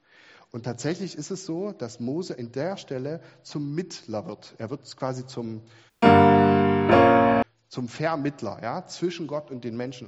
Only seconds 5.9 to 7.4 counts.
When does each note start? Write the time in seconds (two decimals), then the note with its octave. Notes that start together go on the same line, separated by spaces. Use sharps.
6.02 G2 D3 G3 A#3
6.89 A#1 A#2 A#3 C#4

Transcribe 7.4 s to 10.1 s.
zum Vermittler, ja, zwischen Gott und den Menschen.